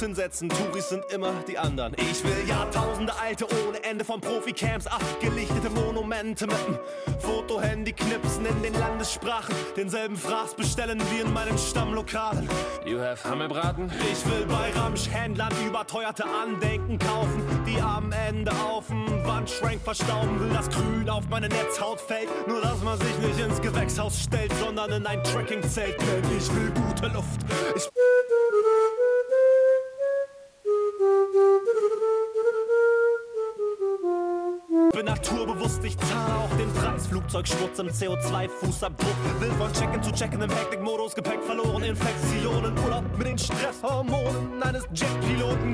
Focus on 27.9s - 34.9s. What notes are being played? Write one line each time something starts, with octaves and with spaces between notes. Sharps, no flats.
B4
A#4
G#4
A4
B4
C5
C#5
G#4
G4
G4
A#4
A4
G#4
A4
G#4
A4
A4
A#4
A4
A#4
A4
G#4
G4
F4
E4